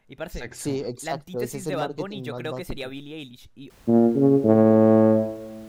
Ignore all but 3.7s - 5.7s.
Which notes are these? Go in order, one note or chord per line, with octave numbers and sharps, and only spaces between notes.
A#2
C#3
A2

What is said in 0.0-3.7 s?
Y parce, Sexo. Sí, La exacto. ese antítesis es de Bad Bunny yo creo que sería. Billie Eilish. Y